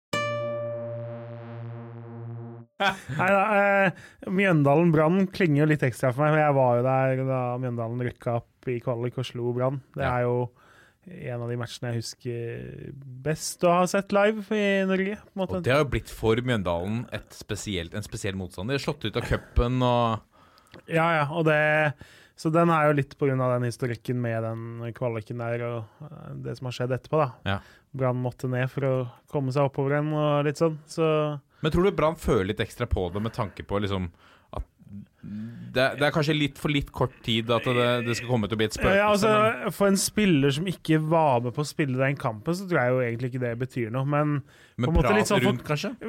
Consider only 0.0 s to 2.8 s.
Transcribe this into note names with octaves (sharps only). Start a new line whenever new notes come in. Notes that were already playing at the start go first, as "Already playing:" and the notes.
A#2 D5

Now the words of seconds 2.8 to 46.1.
Nei da. Eh, Mjøndalen Brann klinger jo litt ekstra for meg. for Jeg var jo der da Mjøndalen rykka opp i kvalik og slo Brann. Det Ja. er jo en av de matchene jeg husker best å ha sett live i Norge. Og det har jo blitt for Mjøndalen spesielt, en spesiell motstander. Slått ut av cupen og Ja, ja, og det Så den er jo litt av den historikken med den kvaliken der og eh, det som har skjedd etterpå, da. Ja. Brann måtte ned for å komme seg oppover igjen og litt sånn, så Men tror du Brann føler litt ekstra på det med tanke på liksom at det, det er kanskje litt for litt kort tid at det, det skal komme til å bli et spøkelse? Ja, altså, for en spiller som ikke var med på å spille den kampen, så tror jeg jo egentlig ikke det betyr noe. Men, men prat sånn for- rundt, kanskje?